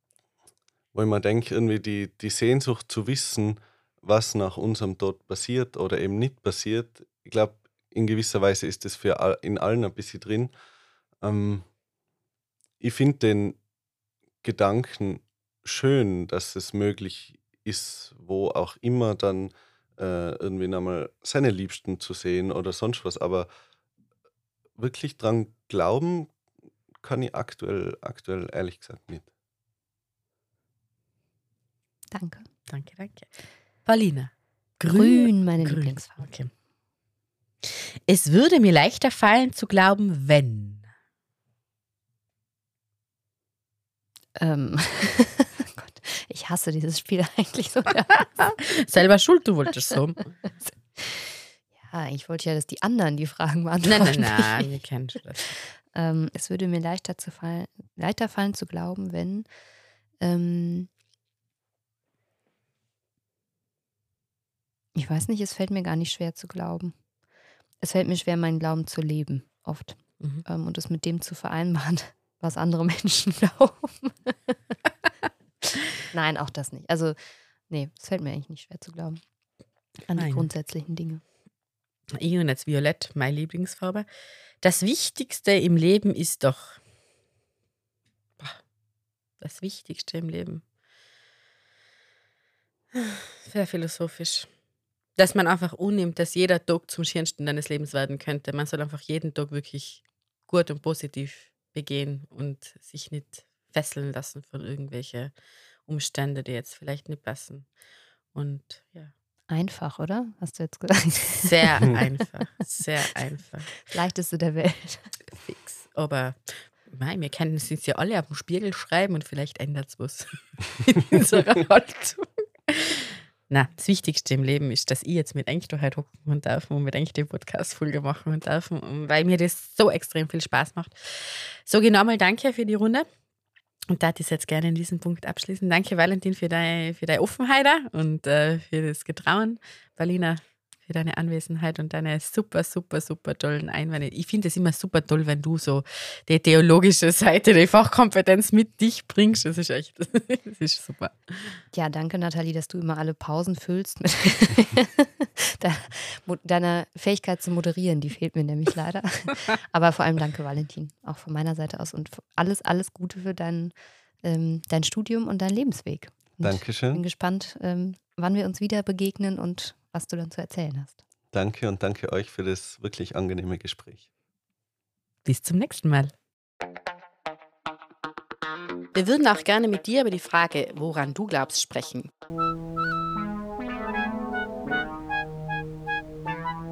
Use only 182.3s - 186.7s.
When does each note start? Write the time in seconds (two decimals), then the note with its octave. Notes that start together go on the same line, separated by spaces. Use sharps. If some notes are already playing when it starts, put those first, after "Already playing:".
Already playing: E3
182.38 E6
182.77 E6
182.84 F#6
182.92 E6
183.15 G#3
183.59 B3
183.67 A3
183.86 A5
183.93 A3 G#5
184.32 F#5
184.65 C#3
184.70 D#3 F#5
185.09 G#5
185.48 G#5
185.87 G#5
186.25 E3 A5
186.44 B5